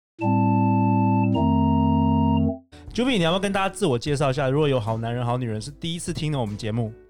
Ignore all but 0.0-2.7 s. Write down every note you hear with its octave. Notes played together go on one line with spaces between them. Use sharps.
A2 G3 C4 A5
F2 D#3 A3 C4 A#5